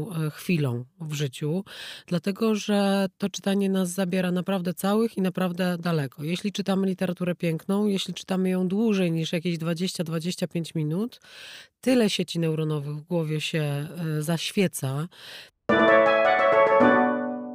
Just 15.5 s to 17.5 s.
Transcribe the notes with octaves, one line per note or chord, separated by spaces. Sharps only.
A3 E4 B4 D5
D5
C#5 E5
E5 G#5
D5 F#5
C#5 E5
A4 C#5
A4 C#5
B3 D4 F#4 B4 D5